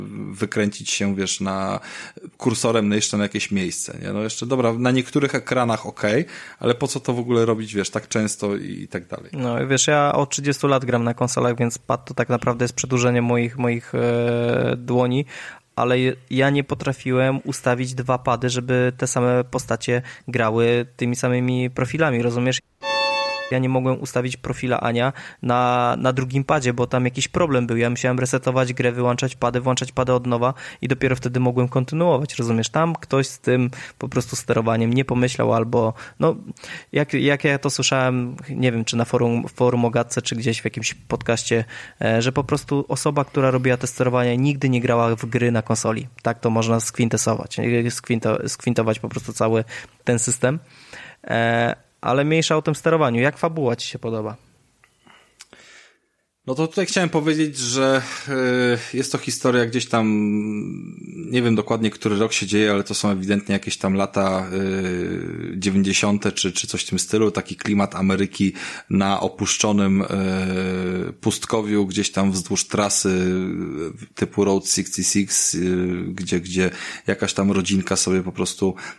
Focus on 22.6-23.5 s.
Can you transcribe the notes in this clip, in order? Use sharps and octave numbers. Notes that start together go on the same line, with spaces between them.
C#5 A5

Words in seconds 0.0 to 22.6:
wykręcić się, wiesz, na kursorem na jeszcze na jakieś miejsce. Nie? No jeszcze, dobra, na niektórych ekranach ok, ale po co to w ogóle robić, wiesz, tak często i tak dalej. No wiesz, ja od 30 lat gram na konsolach, więc pad to tak naprawdę jest przedłużenie moich, moich e, dłoni, ale ja nie potrafiłem ustawić dwa pady, żeby te same postacie grały tymi samymi profilami, rozumiesz?